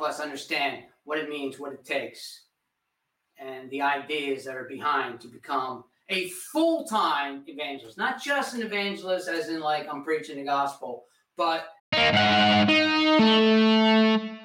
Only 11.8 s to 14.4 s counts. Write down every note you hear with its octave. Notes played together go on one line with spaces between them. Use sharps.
A#3 D#4
G#2 F#5
D#4
A3